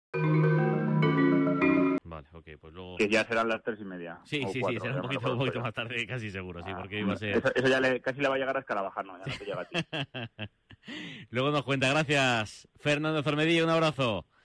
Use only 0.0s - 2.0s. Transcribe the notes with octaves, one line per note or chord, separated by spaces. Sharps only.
D#3 F#4 A#4
D#4
D#3
F4
D#3 F#4 A#4
A3
F#3
D#3
C#4 F4 A4
C#4
F#3
F#3
C#4 D#4 F#4
F#3